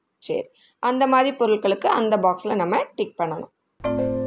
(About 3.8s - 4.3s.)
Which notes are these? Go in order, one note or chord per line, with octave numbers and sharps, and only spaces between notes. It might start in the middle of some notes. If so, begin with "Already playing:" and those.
A2 A3 C4 F4 D5
C5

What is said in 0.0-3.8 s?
சரி. அந்த மாதிரி பொருட்களுக்கு அந்த பாக்ஸில் நம்ம டிக் பண்ணணும்.